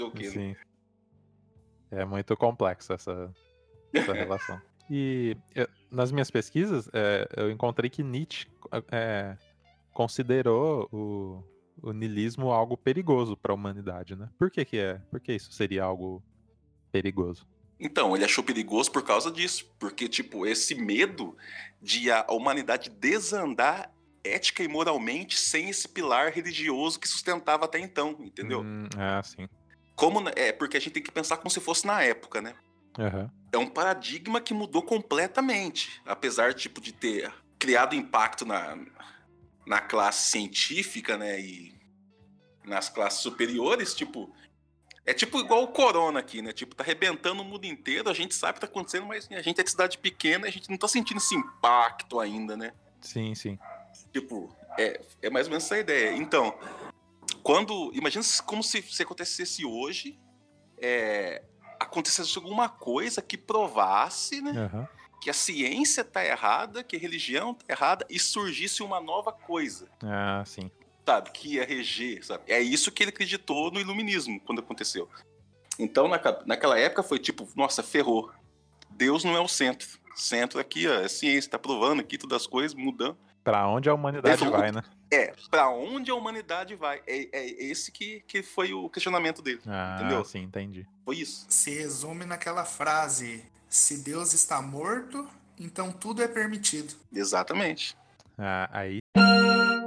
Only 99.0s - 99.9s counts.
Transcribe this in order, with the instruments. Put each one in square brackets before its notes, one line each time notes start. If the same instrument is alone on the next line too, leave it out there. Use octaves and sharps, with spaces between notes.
[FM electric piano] G3 [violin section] A#3 F6